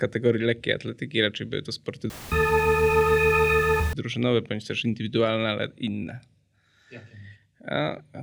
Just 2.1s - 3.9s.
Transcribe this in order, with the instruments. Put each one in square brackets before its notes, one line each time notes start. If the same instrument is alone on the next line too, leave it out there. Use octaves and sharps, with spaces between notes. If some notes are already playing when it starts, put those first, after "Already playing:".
[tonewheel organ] D#2 A4 A5 D#6